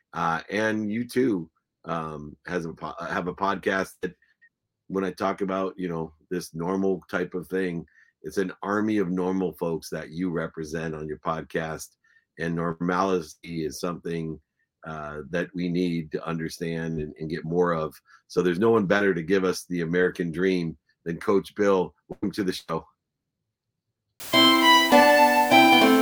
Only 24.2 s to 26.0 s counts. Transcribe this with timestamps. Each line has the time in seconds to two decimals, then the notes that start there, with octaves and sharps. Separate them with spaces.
24.33 C4 E4 C6
24.63 B5
24.92 B3 D4 A5
25.51 C4 E4 G5
25.72 B3
25.81 A3 C4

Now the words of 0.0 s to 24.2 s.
Uh, and you too um, has a have a podcast that when I talk about you know this normal type of thing, it's an army of normal folks that you represent on your podcast, and normality is something uh, that we need to understand and, and, get more of. So there's no one better to give us the American dream than Coach Bill. Welcome to the show.